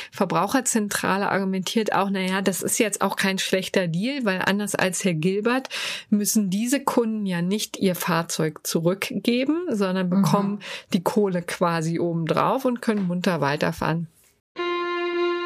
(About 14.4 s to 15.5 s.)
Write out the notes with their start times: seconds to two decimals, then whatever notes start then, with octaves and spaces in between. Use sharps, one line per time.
14.56 F4
15.16 F4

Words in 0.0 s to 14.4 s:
Verbraucherzentrale argumentiert auch, naja, das ist jetzt auch kein schlechter Deal, weil anders als Herr Gilbert müssen diese Kunden ja nicht ihr Fahrzeug zurückgeben, sondern mhm. bekommen mhm. die Kohle quasi obendrauf und können munter weiterfahren.